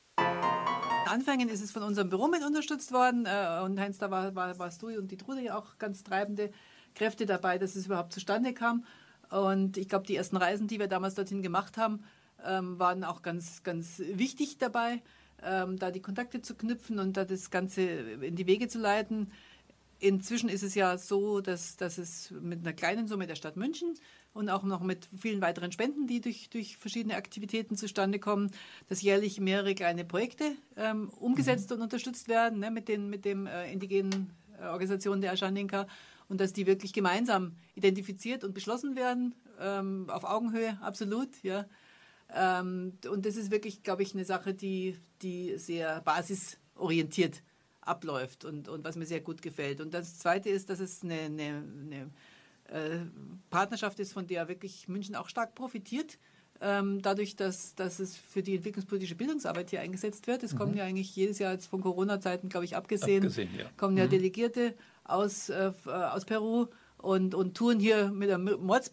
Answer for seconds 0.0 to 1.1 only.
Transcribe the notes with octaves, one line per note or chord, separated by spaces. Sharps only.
F2 C#3 F3 A5 B5
A#5 C6
B5 C#6
C#6
A#5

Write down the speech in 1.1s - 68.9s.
Anfängen ist es von unserem Büro mit unterstützt worden äh, und Heinz, da war, war, warst du und die Trude ja auch ganz treibende Kräfte dabei, dass es überhaupt zustande kam. Und ich glaube, die ersten Reisen, die wir damals dorthin gemacht haben, ähm, waren auch ganz, ganz wichtig dabei, ähm, da die Kontakte zu knüpfen und da das Ganze in die Wege zu leiten. Inzwischen ist es ja so, dass, dass es mit einer kleinen Summe der Stadt München und auch noch mit vielen weiteren Spenden, die durch, durch verschiedene Aktivitäten zustande kommen, dass jährlich mehrere kleine Projekte ähm, umgesetzt mhm. und unterstützt werden ne, mit den mit dem äh, indigenen äh, Organisationen der Aschaninka und dass die wirklich gemeinsam identifiziert und beschlossen werden, ähm, auf Augenhöhe, absolut, ja. Ähm, und das ist wirklich, glaube ich, eine Sache, die, die sehr basisorientiert abläuft und, und was mir sehr gut gefällt. Und das Zweite ist, dass es eine, eine, eine äh, Partnerschaft ist, von der wirklich München auch stark profitiert. Ähm, dadurch, dass, dass es für die entwicklungspolitische Bildungsarbeit hier eingesetzt wird. Es mhm. kommen ja eigentlich jedes Jahr jetzt von Corona-Zeiten, glaube ich, abgesehen, abgesehen ja. kommen ja mhm. Delegierte aus, äh, aus Peru und, und touren hier mit der Mords.